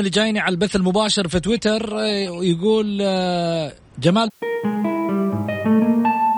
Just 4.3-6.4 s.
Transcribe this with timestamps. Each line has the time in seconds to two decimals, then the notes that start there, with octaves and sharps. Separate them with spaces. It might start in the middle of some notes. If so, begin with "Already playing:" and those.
4.42 A#4
4.65 G#3
4.84 E4
5.09 G3
5.32 G#2
5.49 D#5
5.65 A3
5.82 A#3
6.05 A5